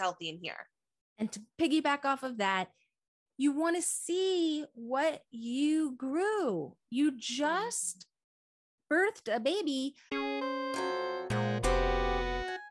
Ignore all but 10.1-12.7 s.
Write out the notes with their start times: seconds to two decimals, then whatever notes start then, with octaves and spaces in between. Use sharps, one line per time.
10.12 C#4 G#4
10.41 C5
10.74 F2 F#3 A4
11.30 A#2 G#3 C5 F#5
11.63 F1 C#3 B3 F#4 G4 C5
12.48 G#5